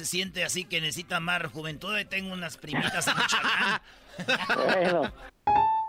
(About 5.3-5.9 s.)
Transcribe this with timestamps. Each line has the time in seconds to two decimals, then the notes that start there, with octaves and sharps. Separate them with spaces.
5.47 G#5
5.56 A5